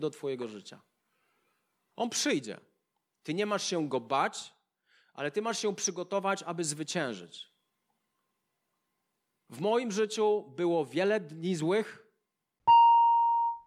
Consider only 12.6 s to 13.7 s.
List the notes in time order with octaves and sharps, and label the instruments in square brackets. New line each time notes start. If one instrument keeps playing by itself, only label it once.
[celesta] A#5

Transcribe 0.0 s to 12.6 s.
do Twojego życia. On przyjdzie. Ty nie masz się go bać, ale ty masz się przygotować, aby zwyciężyć. W moim życiu było wiele dni złych.